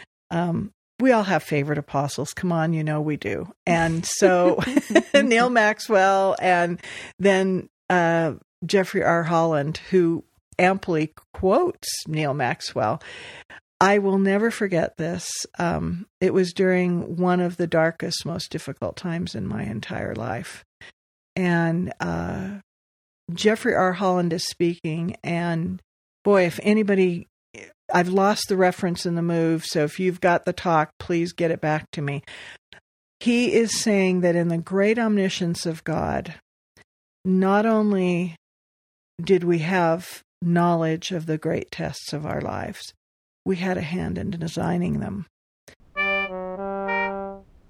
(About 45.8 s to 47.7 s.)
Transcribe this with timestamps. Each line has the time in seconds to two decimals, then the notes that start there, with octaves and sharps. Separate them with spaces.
45.97 G3 D5
46.27 F#3
46.57 G3
46.87 A#4